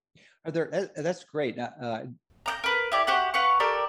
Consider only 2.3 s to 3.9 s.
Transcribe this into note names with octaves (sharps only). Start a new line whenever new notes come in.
A#5 D6 G6
A#4 B4
E4 G4 D5
F#4 G4 C5 F#5
F#4 B4 F5 C#6
G4 A4 A#4 D5